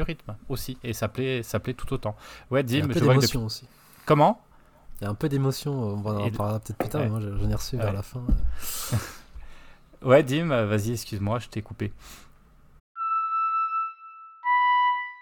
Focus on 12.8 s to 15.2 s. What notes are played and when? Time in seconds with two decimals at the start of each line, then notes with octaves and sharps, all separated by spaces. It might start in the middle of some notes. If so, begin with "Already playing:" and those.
12.98 E6
14.45 B5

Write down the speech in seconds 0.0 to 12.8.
rythme aussi, et ça plaît, ça plaît tout autant. Ouais, Dim, je vois que depuis... aussi. Comment? Il y a un peu d'émotion, on va en parlera peut-être plus tard, Ouais. mais moi j'en ai reçu vers la fin. Ouais, Dim, euh, vas-y, excuse-moi, je t'ai coupé.